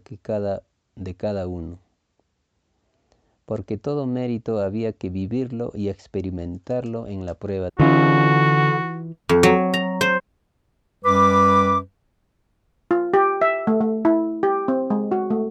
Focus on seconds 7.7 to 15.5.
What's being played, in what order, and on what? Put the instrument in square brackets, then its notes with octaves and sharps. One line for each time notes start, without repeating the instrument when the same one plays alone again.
[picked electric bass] D3 C#4 [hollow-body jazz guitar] E3 D#4 F4 [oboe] F#4
[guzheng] F2
F#3
A#5
C5
[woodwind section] F#2 G3 B4 D6
[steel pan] F4
G4
E5
A3
A3
E4
G4
C4
G#3
F#4
A3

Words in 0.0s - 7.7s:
que cada, de cada uno, porque todo mérito había que vivirlo y experimentarlo en la prueba